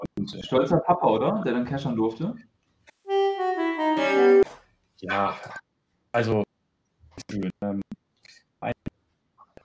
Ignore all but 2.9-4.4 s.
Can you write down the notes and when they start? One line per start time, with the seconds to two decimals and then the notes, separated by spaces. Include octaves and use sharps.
3.07 G4
3.37 F#4
3.56 E4
3.76 D#4
3.97 G3 C#4
4.16 B3